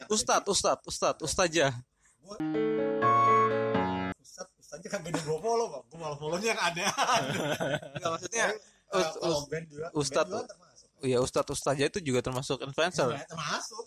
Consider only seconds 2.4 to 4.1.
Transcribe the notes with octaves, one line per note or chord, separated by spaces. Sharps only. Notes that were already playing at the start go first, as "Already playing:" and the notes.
Already playing: D#3
A3
C#4
A#2 C#6
A3
C#4
F#2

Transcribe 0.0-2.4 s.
Ustad, Ustad, Ustad, Ustazah. gue